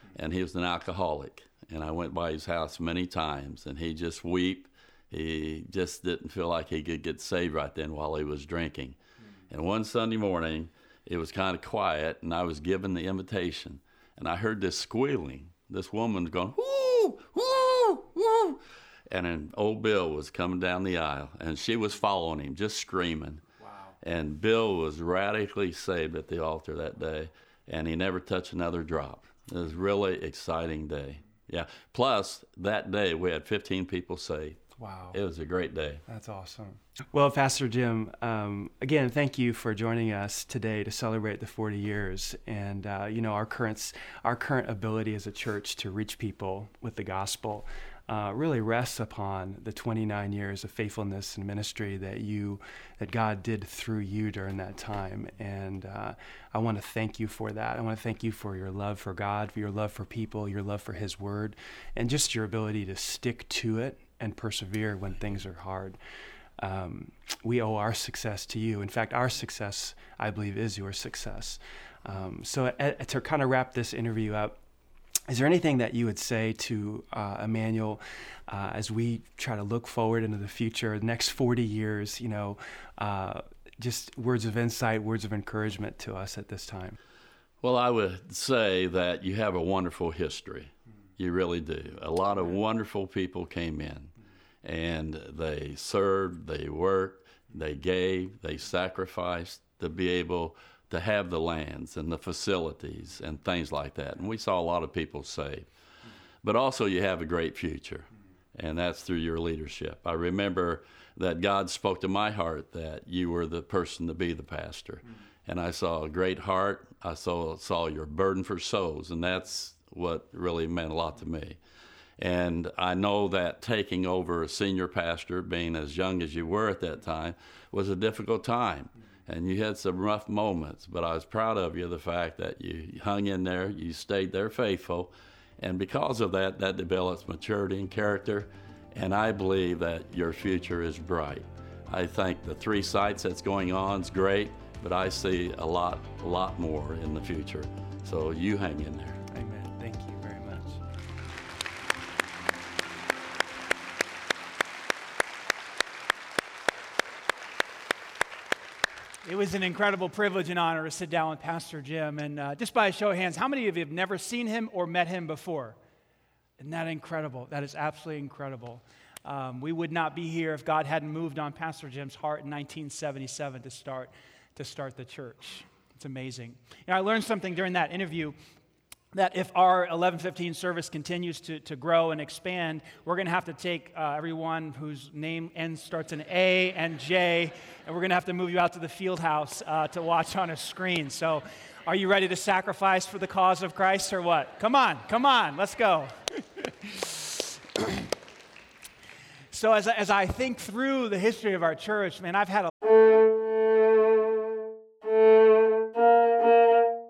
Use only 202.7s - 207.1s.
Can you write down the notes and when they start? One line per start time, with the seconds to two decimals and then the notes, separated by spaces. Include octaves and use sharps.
202.84 A3
203.29 A3
205.06 A3
205.95 A#3
206.40 A#3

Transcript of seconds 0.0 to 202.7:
and he was an alcoholic. And I went by his house many times, and he just weep. He just didn't feel like he could get saved right then while he was drinking. And one Sunday morning, it was kind of quiet, and I was given the invitation, and I heard this squealing. This woman going, whoo, whoo, whoo. And an old Bill was coming down the aisle, and she was following him, just screaming. Wow. And Bill was radically saved at the altar that day, and he never touched another drop. It was a really exciting day. Yeah. Plus, that day we had 15 people saved. Wow. It was a great day. That's awesome. Well, Pastor Jim, um, again, thank you for joining us today to celebrate the 40 years and uh, you know our current our current ability as a church to reach people with the gospel uh, really rests upon the 29 years of faithfulness and ministry that you that God did through you during that time. And uh, I want to thank you for that. I want to thank you for your love for God, for your love for people, your love for His Word, and just your ability to stick to it and persevere when things are hard. Um, we owe our success to you. In fact, our success, I believe, is your success. Um, so, to kind of wrap this interview up, is there anything that you would say to uh, Emmanuel uh, as we try to look forward into the future, the next 40 years, you know, uh, just words of insight, words of encouragement to us at this time? Well, I would say that you have a wonderful history. You really do. A lot of wonderful people came in and they served, they worked, they gave, they sacrificed to be able to have the lands and the facilities and things like that. And we saw a lot of people saved. But also, you have a great future, and that's through your leadership. I remember that God spoke to my heart that you were the person to be the pastor. Mm. And I saw a great heart. I saw, saw your burden for souls, and that's what really meant a lot to me. And I know that taking over a senior pastor, being as young as you were at that time, was a difficult time and you had some rough moments, but I was proud of you, the fact that you hung in there, you stayed there faithful, and because of that, that develops maturity and character, and I believe that your future is bright. I think the three sites that's going on is great, but I see a lot, a lot more in the future. So you hang in there. It was an incredible privilege and honor to sit down with Pastor Jim. And uh, just by a show of hands, how many of you have never seen him or met him before? Isn't that incredible? That is absolutely incredible. Um, we would not be here if God hadn't moved on Pastor Jim's heart in 1977 to start, to start the church. It's amazing. You know, I learned something during that interview that if our 1115 service continues to, to grow and expand, we're going to have to take uh, everyone whose name ends starts in A and J, and we're going to have to move you out to the field house uh, to watch on a screen. So, are you ready to sacrifice for the cause of Christ or what? Come on, come on, let's go. So, as, as I think through the history of our church, man, I've had a